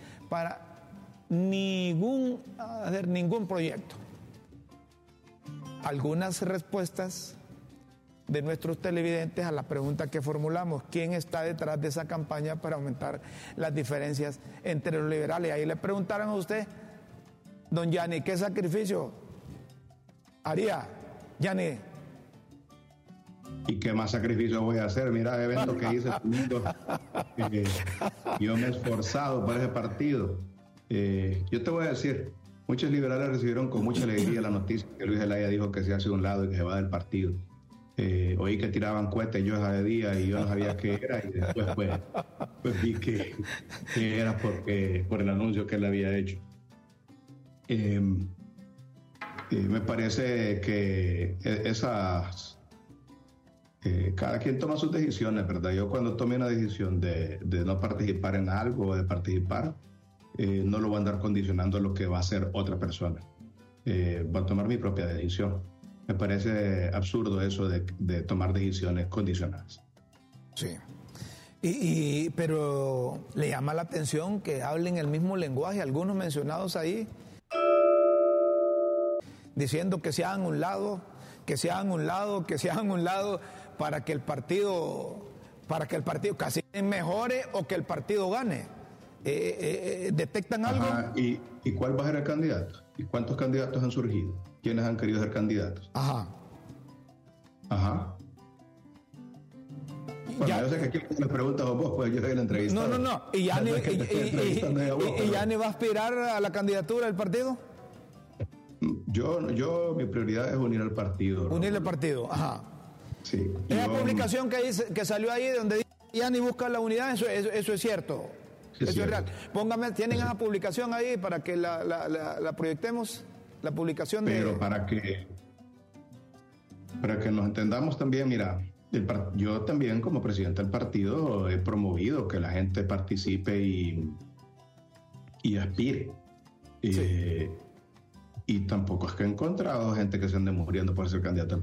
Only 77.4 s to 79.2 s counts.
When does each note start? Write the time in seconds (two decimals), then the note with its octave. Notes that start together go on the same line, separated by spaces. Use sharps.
77.51 E4 F4 G#4 D5 E5 D#6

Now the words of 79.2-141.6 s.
diciendo que se hagan un lado que se hagan un lado, que se hagan un lado para que el partido, para que el partido casi mejore o que el partido gane. Eh, eh, eh, ¿Detectan algo? ¿Y, ¿Y, cuál va a ser el candidato? ¿Y cuántos candidatos han surgido? ¿Quiénes han querido ser candidatos? Ajá. Ajá. Bueno, yo sé que aquí le preguntas vos, pues yo soy el entrevistado. No, no, no. ¿Y ya, ni, y, ya ni va a aspirar a la candidatura del partido? Yo, yo, mi prioridad es unir al partido. Unir al partido, ajá. Sí. Esa publicación que, dice, que salió ahí donde dice ya ni busca la unidad, eso, eso, es cierto. Eso es real. Póngame, ¿tienen esa publicación ahí para que la, la, proyectemos? La publicación de... Pero para que, para que nos entendamos también, mira, yo también como presidente del partido he promovido que la gente participe y, y aspire. Eh, y tampoco es que he encontrado gente que se ande muriendo por ser candidato al